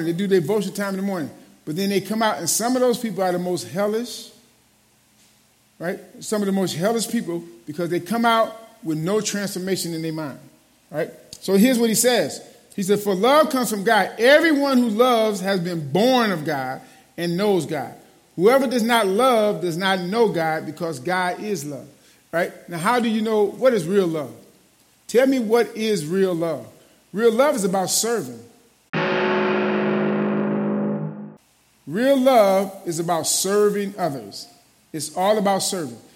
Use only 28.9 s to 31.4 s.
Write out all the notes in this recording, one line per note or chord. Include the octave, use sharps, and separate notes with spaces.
D#3 G#3 F#4 B4 C#5 A5